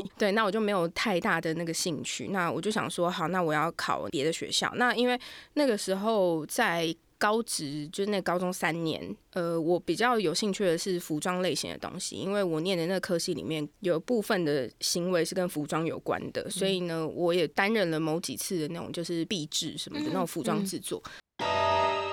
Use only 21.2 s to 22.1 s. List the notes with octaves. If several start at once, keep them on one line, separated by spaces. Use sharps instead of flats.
D4 G4 B4 D#5 E5 A5 A#5 E6